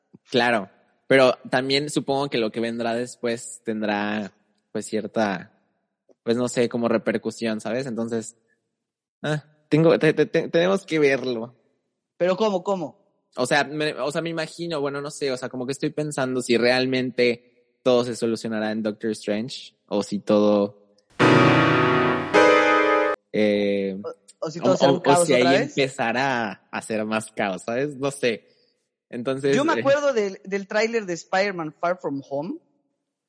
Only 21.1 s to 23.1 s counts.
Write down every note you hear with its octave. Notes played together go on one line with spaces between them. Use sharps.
G2 B2 D3 D#3 C#4 E4
D#4 G#4 A4 B4 C5 D5